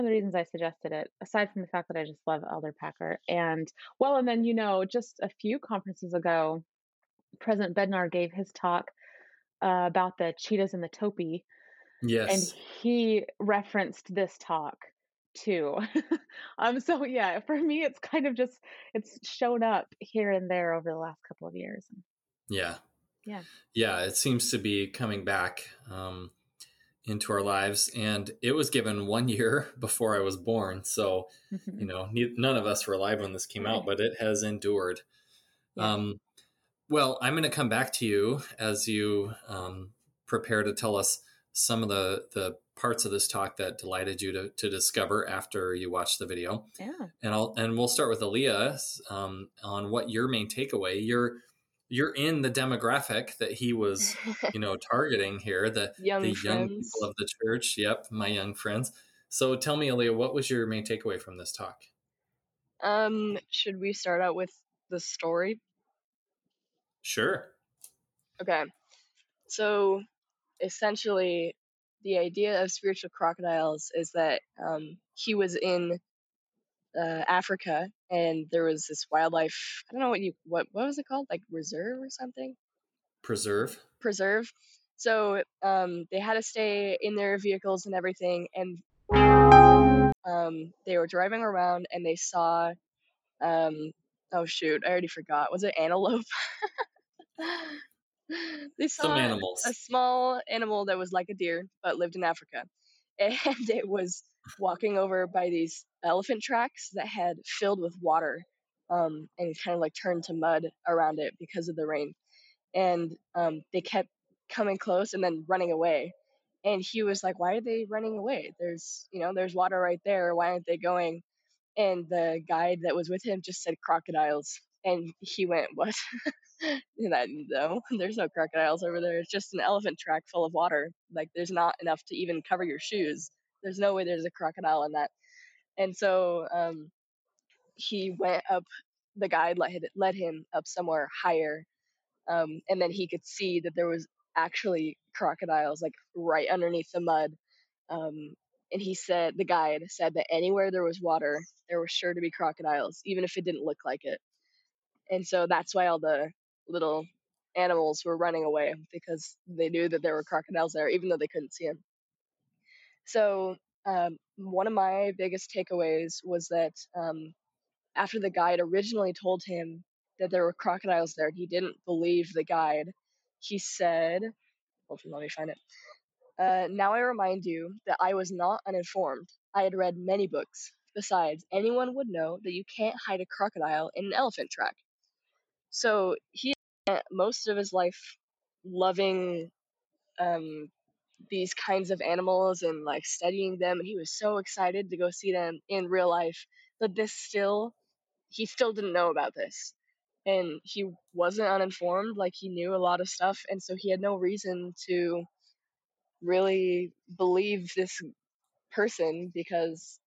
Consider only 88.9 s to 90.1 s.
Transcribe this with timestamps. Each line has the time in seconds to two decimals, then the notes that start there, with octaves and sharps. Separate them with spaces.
89.11 C#2 C#3 C4 G#4
89.52 G5